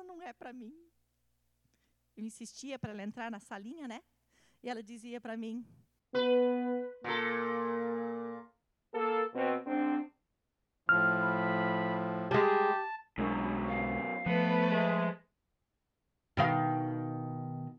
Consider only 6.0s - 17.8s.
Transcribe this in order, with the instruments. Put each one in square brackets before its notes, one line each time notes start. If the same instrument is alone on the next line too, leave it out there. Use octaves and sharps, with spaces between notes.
[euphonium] B3 [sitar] B4
[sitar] A#2 A4 [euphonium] A#3
[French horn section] A#3 A4
B2 C4
G#2 C4 D4
[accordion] A2 F3 [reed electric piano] F6
[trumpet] B5
[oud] G3 G#3 [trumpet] G4 [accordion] A5
[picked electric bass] B1 G#3 D4 [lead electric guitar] F#2 B2
[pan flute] F5
[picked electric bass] F3 [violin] A3 B4 [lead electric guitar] B3
[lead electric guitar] G#3 [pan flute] E5
[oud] B2 D#3 F5